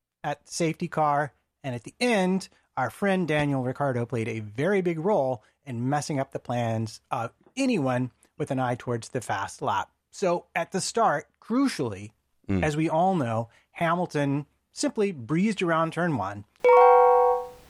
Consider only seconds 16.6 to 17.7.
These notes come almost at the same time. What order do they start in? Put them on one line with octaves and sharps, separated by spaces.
B4 A#5 C#6 F#5 G5